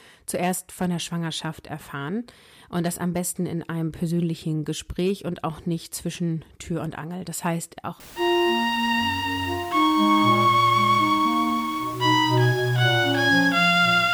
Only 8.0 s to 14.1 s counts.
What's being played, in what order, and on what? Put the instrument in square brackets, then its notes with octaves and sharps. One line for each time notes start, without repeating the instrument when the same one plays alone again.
[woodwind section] F4 [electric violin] A#5
[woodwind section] A#3
A#3
F#2
F#2
F4
[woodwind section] D#4 [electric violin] C#6
[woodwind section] G#3
A#2
A#2
G#3
D#4
A#3
D#4
B2
[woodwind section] D#4 [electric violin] B5
[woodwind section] B2
[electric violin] G#5
[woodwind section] B2
[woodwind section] A#2 [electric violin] F#5
[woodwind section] C#4
[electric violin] G#5
[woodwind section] F3
[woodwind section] F3 [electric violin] F5
[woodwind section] A#2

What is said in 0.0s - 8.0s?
zuerst von der Schwangerschaft erfahren und das am besten in einem persönlichen Gespräch und auch nicht zwischen Tür und Angel. Das heißt, auch